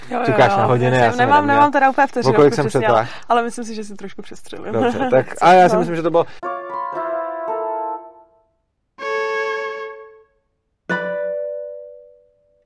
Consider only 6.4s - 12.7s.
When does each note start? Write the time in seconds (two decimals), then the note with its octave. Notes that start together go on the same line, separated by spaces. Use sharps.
6.43 F4 C#5 D6
6.69 B5 C6
6.92 E4 F4 B4 C5
7.48 A4 A#4
9.00 A4 C#5
10.89 B4 D5 B5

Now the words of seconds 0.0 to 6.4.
čekáš na hodiny. Já, já nemám, nemám teda úplně vteřinu, kolik jsem přesněla, ale myslím si, že si trošku přestřelil. Dobře, tak a já si myslím, že to bylo,